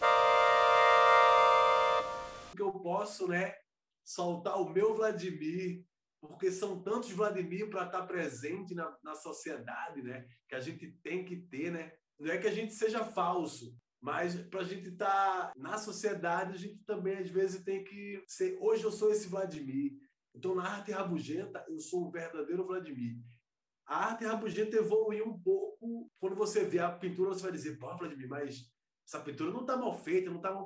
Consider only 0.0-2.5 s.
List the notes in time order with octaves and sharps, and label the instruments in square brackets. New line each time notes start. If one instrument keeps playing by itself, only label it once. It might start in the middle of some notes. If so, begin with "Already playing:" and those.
[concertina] A#4 C5 D5 D#5 F5